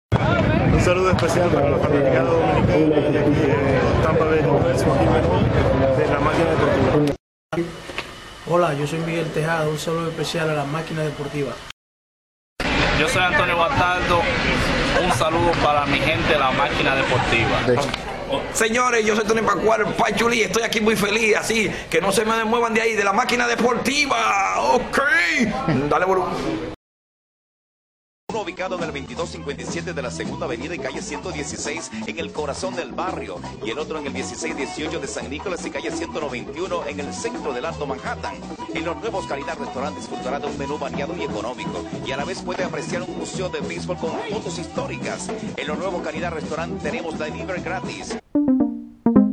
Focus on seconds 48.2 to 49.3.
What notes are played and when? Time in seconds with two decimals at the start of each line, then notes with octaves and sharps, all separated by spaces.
48.35 D4
48.48 C4
48.60 A#3 D4
49.06 A#3
49.16 G#3 C4